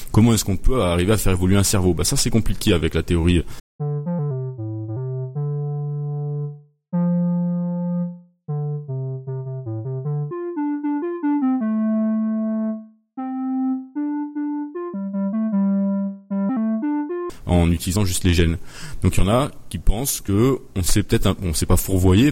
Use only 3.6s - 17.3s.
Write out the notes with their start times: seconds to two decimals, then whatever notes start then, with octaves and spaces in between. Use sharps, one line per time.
3.79 D3
4.06 F3
4.19 D3
4.31 C3
4.58 A2
4.88 A2
4.96 C3
5.35 D3
6.93 F3
8.48 D3
8.88 C3
9.27 C3
9.46 C3
9.66 A2
9.85 C3
10.05 D3
10.31 F4
10.56 D4
10.83 D4
11.02 F4
11.23 D4
11.42 C4
11.61 A3
13.17 C4
13.95 D4
14.35 D4
14.75 F4
14.94 G3
15.13 G3
15.33 A3
15.52 G3
16.30 G3
16.49 C4
16.57 A3
16.82 D4
17.09 F4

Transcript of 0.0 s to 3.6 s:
Comment est-ce qu'on peut arriver à faire évoluer un cerveau? Bah ça c'est compliqué avec la théorie